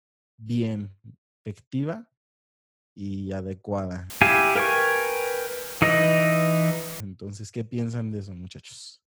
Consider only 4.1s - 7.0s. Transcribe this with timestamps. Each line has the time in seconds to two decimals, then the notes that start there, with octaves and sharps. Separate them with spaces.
4.21 E4 G4 F5 G#5
4.56 A#4 B4 G5 G#5 C#6
5.82 E3 D#4 B4 D#5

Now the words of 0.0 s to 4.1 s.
bien efectiva y adecuada.